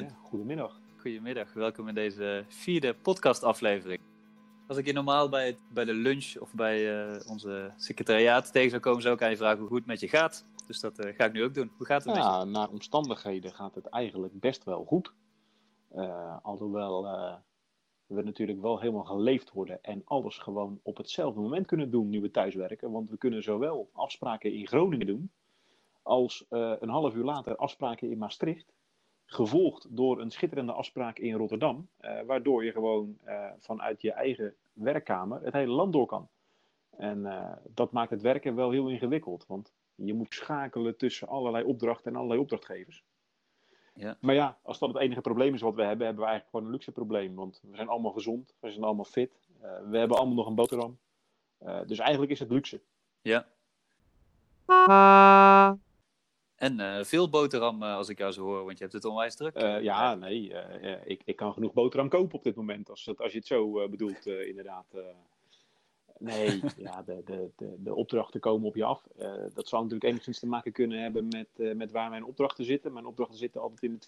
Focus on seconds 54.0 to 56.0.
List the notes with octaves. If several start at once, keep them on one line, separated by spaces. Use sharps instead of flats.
F#4
G3